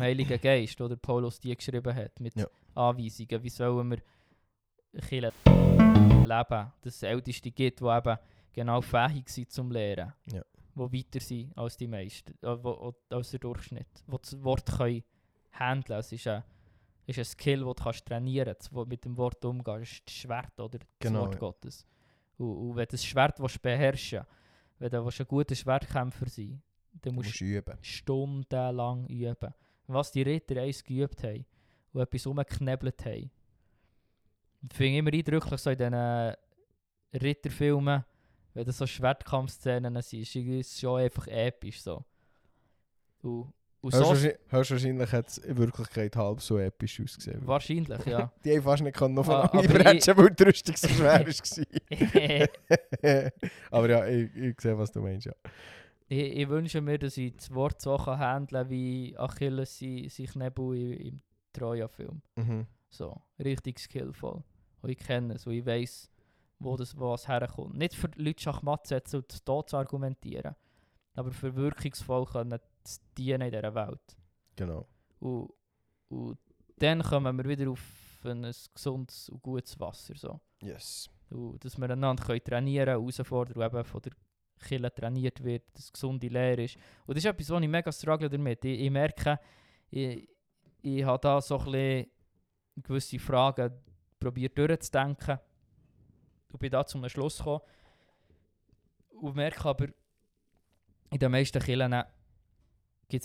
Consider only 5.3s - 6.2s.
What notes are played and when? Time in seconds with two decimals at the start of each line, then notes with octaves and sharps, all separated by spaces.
5.46 F1
5.79 A3
5.95 G#2
6.10 B1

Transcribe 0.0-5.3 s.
Heiligen Geist, oder Paulus die geschrieben hat, mit Ja. Anweisungen, wie sollen wir Kirche